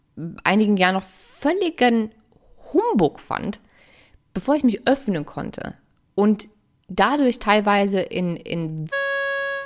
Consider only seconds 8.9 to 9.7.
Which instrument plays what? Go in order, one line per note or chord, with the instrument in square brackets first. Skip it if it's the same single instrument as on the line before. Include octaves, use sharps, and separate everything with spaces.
[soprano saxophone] C#5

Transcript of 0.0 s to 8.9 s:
einigen Jahren noch völligen Humbug fand, bevor ich mich öffnen konnte und dadurch teilweise in, in